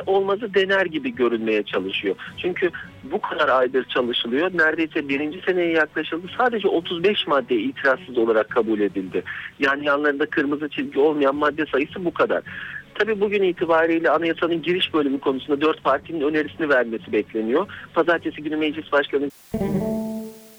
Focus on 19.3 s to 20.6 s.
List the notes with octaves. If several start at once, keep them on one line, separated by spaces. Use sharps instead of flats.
A3
G3
D#3
F#3
A3